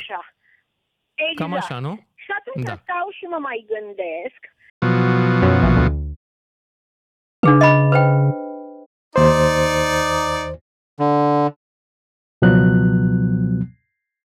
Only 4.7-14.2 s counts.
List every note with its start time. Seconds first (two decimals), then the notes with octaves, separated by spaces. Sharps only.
4.82 B2 F3 F#3
5.42 F#2
5.63 A#1 E3
5.77 D2
7.43 C#3 D4 G#4 B4
7.61 D#5 B5
7.92 B4 C5 G5
9.16 D#2 D#4 C5 D5
10.99 D3
12.42 C#2 B2 F3 F#3 B3 F#6